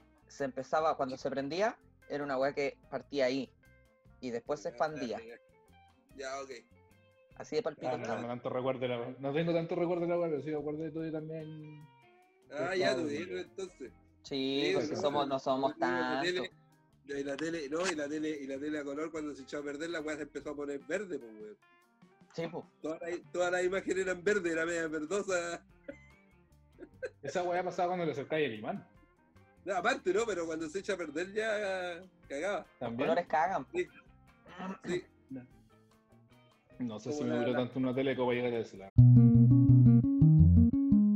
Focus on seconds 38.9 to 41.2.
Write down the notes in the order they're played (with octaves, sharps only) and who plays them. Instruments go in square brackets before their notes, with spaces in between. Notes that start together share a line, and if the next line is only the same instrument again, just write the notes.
[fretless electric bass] B2
A#3
B2
C#4
B2
A#3
C#4
D#3
F2
A#3
C#4
G#3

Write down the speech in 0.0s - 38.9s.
se empezaba, cuando se prendía, era una weá que partía ahí. Y después se expandía. Ya, ok. Así de palpito Ah, no, no tanto recuerdo de la No tengo tanto recuerdo de la pero sí me acuerdo de todo y también. Ah, ya bueno. entonces. Sí, Sí, porque somos, no somos tele, y la tele, no, y la tele, y la tele a color cuando se echó a perder, la weá se empezó a poner verde, pues, weón. Sí, pues. Todas las todas las imágenes eran verdes, era media verdosa. Esa weá pasaba cuando le acercáis el imán. No, aparte, ¿no? Pero cuando se echa a perder ya cagaba. Los También. colores cagan. po. Sí. Sí, No sé Como si me duró la- tanto una tele como llegar a eso, la